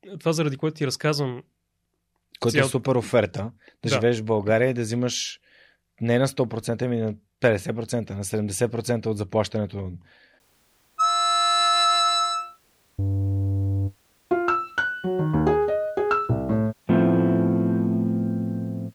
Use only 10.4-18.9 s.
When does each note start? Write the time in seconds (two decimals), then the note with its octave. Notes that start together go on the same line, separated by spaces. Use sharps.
11.00 F4 E6
12.98 G2
14.31 F4
14.48 E6
14.78 F#6
15.04 F#3
15.19 D#3
15.33 D#2
15.47 G#4
15.68 D#5
15.97 G#4
16.11 E6
16.29 C2
16.49 A2
16.89 A2 F3 A3 B3 C4 E4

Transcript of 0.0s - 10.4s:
това заради което ти разказвам. Което цял... е супер оферта, да, да живееш в България и да взимаш не на 100%, ами на 50%, на 70% от заплащането.